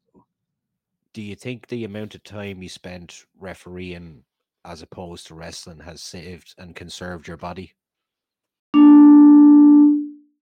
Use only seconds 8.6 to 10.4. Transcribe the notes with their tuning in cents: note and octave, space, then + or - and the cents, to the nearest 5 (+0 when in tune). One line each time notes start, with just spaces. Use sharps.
A#3 +0 D4 +0